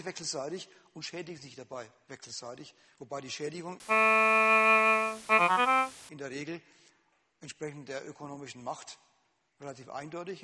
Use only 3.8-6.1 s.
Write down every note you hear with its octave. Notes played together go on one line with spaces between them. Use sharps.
A3
A3
F3
F#3
B3
C4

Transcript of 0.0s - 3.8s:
wechselseitig und schädigen sich dabei wechselseitig, wobei die Schädigung